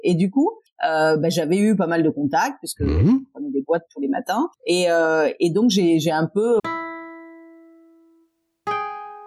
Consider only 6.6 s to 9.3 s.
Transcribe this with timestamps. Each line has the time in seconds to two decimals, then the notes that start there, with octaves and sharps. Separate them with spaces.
6.64 E4
8.67 G#4 G5